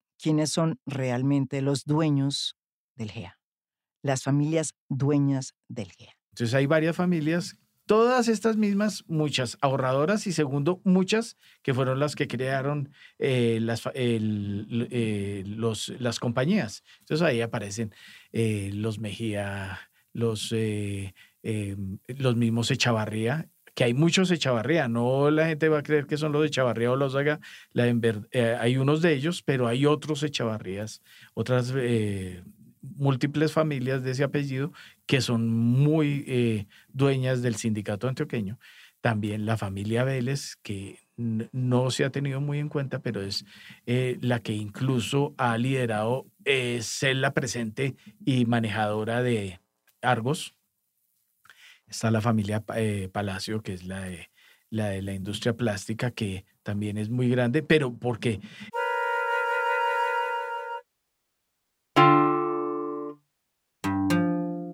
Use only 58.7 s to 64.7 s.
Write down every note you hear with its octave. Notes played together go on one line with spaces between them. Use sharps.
A#4 B4 C#5 A#5
D3 F4 G5
G2
F3